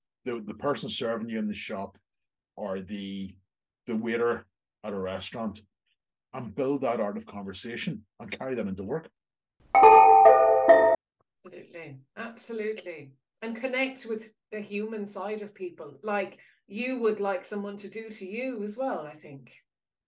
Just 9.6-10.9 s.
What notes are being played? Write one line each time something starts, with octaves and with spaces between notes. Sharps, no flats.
G5
E4 A4 A5
A4 C5 E5
E4 E5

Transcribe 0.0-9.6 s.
the, the person serving you in the shop or the the waiter at a restaurant and build that art of conversation and carry that into work.